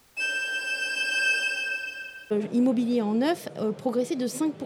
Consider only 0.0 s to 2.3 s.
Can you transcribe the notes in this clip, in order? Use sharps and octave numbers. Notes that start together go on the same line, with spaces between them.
G6 E7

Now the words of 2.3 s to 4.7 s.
immobiliers en neuf progressaient de 5%.